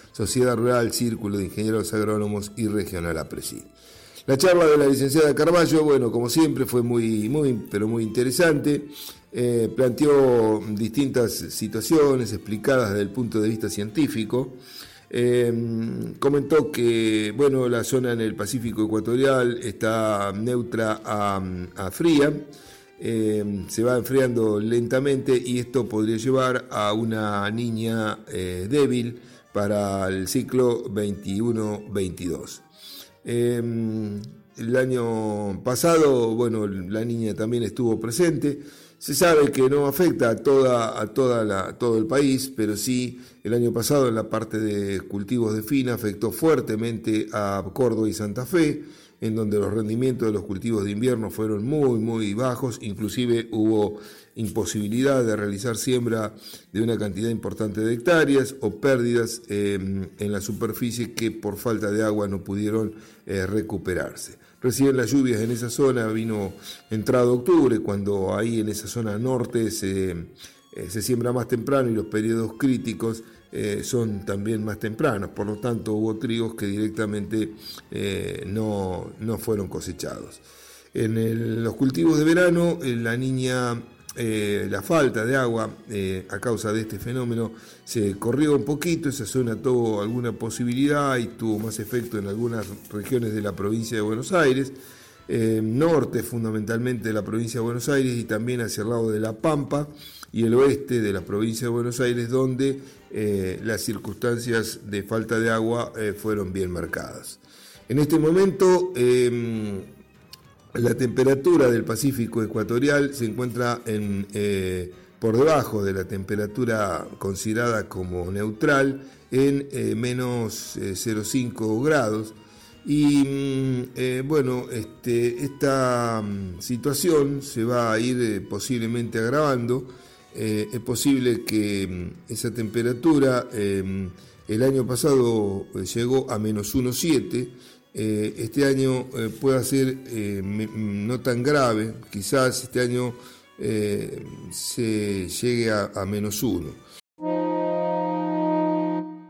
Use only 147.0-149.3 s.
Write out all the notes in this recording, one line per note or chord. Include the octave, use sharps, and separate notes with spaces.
F3 D#4